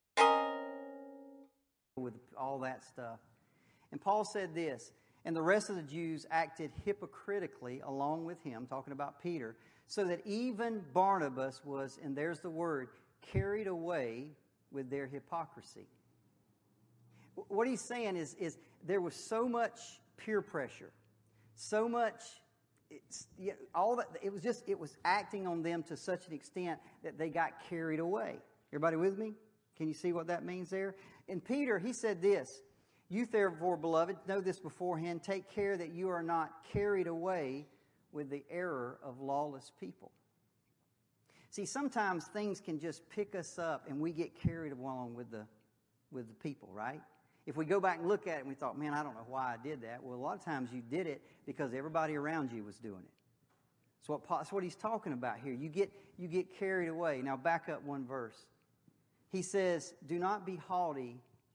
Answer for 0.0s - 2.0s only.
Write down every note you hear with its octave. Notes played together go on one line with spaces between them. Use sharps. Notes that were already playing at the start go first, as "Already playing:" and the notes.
C4 C#4 A#4 D#5